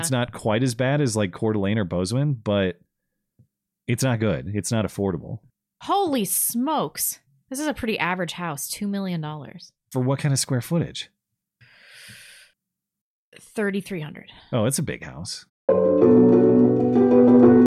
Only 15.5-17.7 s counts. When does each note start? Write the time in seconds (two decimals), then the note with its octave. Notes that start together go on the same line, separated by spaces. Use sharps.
15.69 F#3 A4 C5
15.85 D4
16.01 B2 F#4 A4
16.17 F#3
16.32 D4 F#4 A4
16.49 B2
16.64 B3
16.79 B3
16.95 B3 G4
17.11 B2 G4 B4
17.27 B2 G4 B4
17.42 B3 F#4 A4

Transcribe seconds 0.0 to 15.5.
it's not quite as bad as like Coeur d'Alene or Bozeman, but it's not good. It's not affordable Holy smokes. This is a pretty average house. $2 million. for what kind of square footage. 3300 Oh, it's a big house.